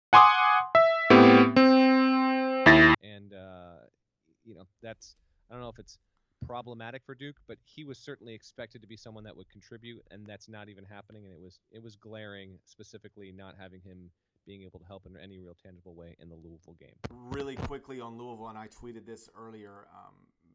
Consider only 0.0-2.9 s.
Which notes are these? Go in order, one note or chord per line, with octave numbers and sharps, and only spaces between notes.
F#5 G#5 C6 D6 D#6
E5
A2 B3 C4 G4
C4
D#2 E4 A6 A#6